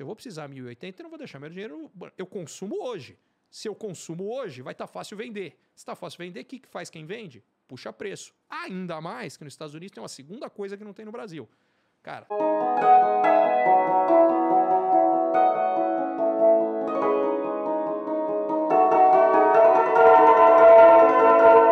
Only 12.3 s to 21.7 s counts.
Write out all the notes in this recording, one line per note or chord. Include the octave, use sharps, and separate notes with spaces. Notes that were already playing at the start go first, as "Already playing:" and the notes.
Already playing: G#3 G#5
D#4
B3
G#3 D#5 F#5 G#5
G#3
D#4 E5 G#5
B3
F#3
F#3
E4
B3
F#3
F#3
E4
B3
A3 D#5 F#5
A3
E4
C#4
A3
A3
E4
C#4
D#5
C#5
G#3 G#4 B4
D#4
G#3
D#4
G#3
D#4
G#3
D#4
A3 F#4 A4
D#4 F#4 A4
A3 F#4
D#4 G#4
A3 A4
B4
D#4 A4
B4
A3 A4
B4
D#4 A4
B4
A3 A4
B4
A3 A4
B4
E4 A4
B4
C#4 A4
B4
A3 A4
B4
A3 A4
B4